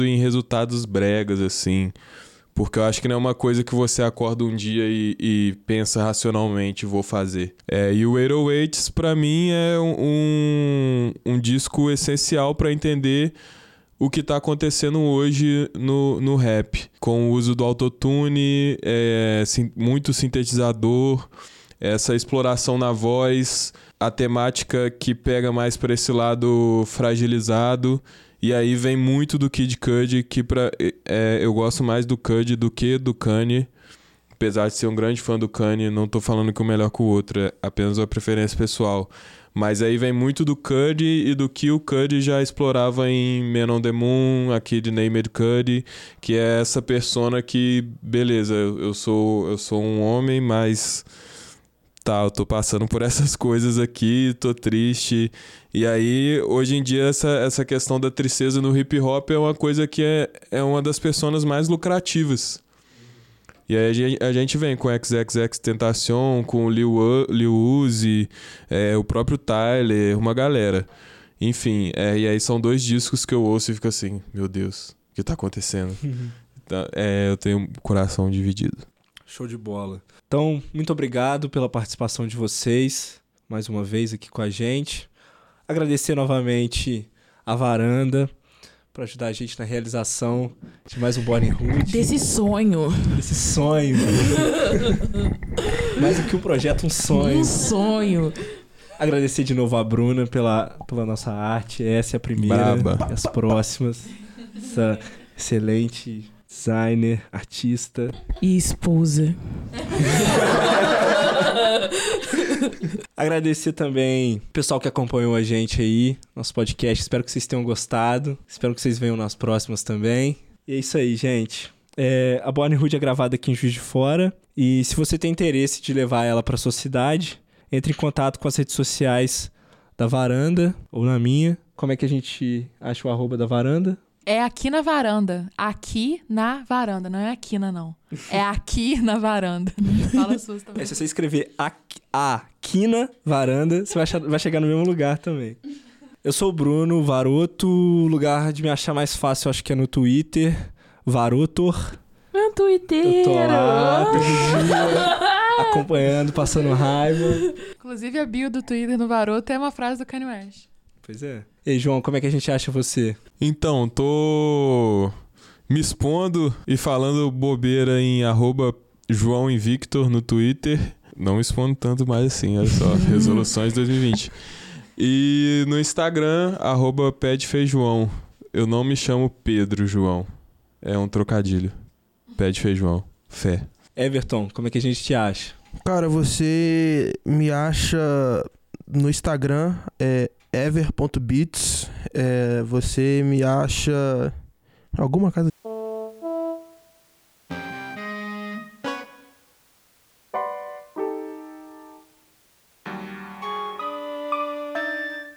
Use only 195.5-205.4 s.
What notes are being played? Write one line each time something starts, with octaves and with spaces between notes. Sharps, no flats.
A3
E4
F2 C#4 G4 G5
C3 G3
G#3 D#5
B3 C#4 B4 C#5 F#5
B4 D5 F#5 B5 C6
D#4 G4 A4
D#2 F#3 G3
G#4 C#6
D4 B5 D#6
D6 D#7
D#4 E5 G6 A6